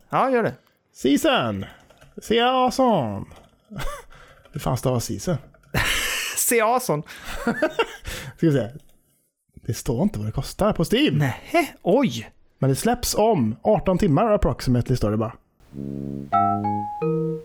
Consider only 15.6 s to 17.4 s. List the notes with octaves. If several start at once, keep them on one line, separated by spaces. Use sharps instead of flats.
C#2
G#2 F5 G5 E6
G#5
E3 A#4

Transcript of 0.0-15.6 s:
Ja, gör det. Season! Season! Hur fan stavas season? Season. Ska vi se. Det står inte vad det kostar på Steam. Nej, oj! Men det släpps om 18 timmar approximately står det bara.